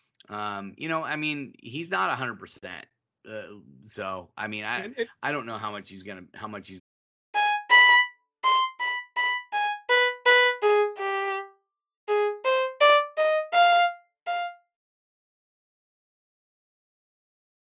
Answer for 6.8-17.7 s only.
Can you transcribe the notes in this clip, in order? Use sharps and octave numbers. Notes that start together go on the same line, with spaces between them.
G#5
B5
C6
B5
B5
G#5
B4
B4
G#4
G4
G#4
C5
D5
D#5
F5
F5